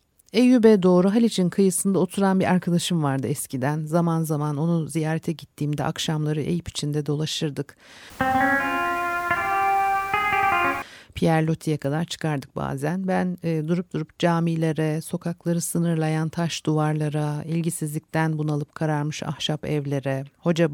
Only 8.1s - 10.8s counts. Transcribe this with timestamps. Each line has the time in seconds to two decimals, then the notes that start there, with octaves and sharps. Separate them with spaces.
8.21 C4
8.35 C4
8.41 C#4
8.60 F4
9.31 F4
9.37 G4
10.14 G#4
10.33 G4
10.43 G4
10.52 F4
10.64 C#4